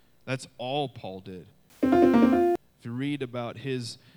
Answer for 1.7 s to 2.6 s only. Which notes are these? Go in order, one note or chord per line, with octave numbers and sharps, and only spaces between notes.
C4
F4
C4
A#3
C4
F4